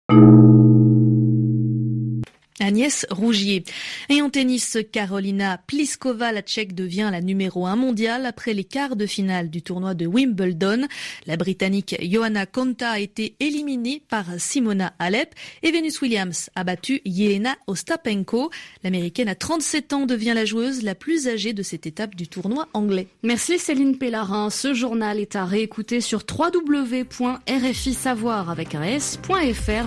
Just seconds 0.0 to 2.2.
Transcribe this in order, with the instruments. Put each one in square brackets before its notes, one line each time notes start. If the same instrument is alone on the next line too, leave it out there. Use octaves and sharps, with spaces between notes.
[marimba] B2 A3 D#4 E4 G#4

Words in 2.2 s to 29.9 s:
Agnès Rougier. Et en tennis, Carolina Pliskova, la tchèque, devient la numéro 1 mondiale après les quarts de finale du tournoi de Wimbledon. La britannique Johanna Konta a été éliminée par Simona Alep et Venus Williams a battu Yelena Ostapenko. L'américaine à 37 ans devient la joueuse la plus âgée de cette étape du tournoi anglais. Merci Céline Pellarin. Ce journal est à réécouter sur www.rfisavoir avec un s.fr.